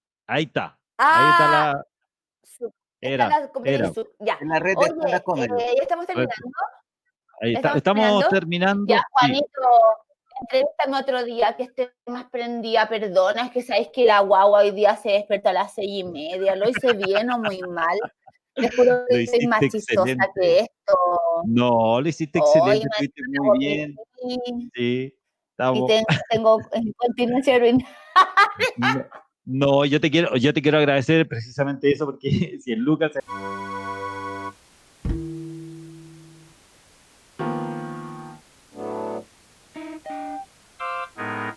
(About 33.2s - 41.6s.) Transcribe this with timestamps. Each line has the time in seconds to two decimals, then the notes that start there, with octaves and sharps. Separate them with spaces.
33.28 G2 B4 C#6
35.05 D#3 E4
37.39 D#3 F3 A#3 B3
38.73 A2 F#3 A3 B3 D4
39.76 D#4 E4
40.06 D4 D#5 G5
40.80 C5 F5 C6 D6 E6
41.17 A2 G#3 B3 D#4 G#4 A#4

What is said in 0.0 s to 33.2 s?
Ahí está. ahí está la... Ah, era, era. Ya. En la red Oye, de comedy. Eh, ya estamos terminando. Ahí está, estamos, terminando. Ya, Juanito, sí. entrevistame otro día que esté más prendida. Perdona, es que sabéis que la guagua hoy día se despertó a las seis y media. ¿Lo hice bien o muy mal? Te juro que soy más chistosa que esto. No, lo hiciste excelente, lo muy bien. Sí, estamos. Y tengo, en continuación no, no, yo te quiero, yo te quiero agradecer precisamente eso, porque si el Lucas se